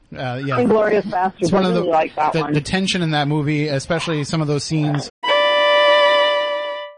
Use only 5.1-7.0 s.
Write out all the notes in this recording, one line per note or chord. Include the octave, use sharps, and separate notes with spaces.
D5 B5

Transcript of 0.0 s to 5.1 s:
Uh, yeah. Inglorious Bastards. It's one I of the, really like that the, one. the tension in that movie, especially some of those scenes.